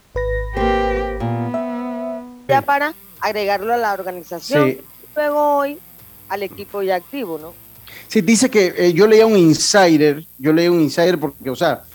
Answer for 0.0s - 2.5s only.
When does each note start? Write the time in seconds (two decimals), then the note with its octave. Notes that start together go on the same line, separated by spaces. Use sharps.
0.15 G#1 B4 A#6
0.57 A#3 C4 G4
1.20 A#2 B3
1.54 C4 E5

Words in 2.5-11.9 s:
ya para agregarlo a la organización, Sí. y luego hoy al equipo ya activo, ¿no? Sí, dice que eh, yo leía un insider, yo leía un insider porque, o sea,